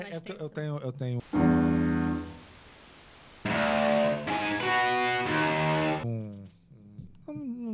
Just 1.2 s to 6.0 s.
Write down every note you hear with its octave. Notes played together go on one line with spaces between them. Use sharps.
E2 G2
D2 G#2
G#2 G#5
F#4 B4
D#2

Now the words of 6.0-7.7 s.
um, não,